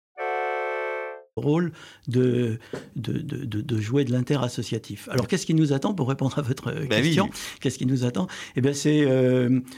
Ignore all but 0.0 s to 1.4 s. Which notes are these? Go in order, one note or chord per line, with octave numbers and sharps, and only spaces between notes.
F#4 A4 C5 D5 E5 F#5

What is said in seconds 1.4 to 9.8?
rôle de, de, de, de, jouer de interassociatif. Alors, qu'est-ce qui nous attend pour répondre à votre bah question Qu'est-ce qui nous attend? Eh bien, c'est euh,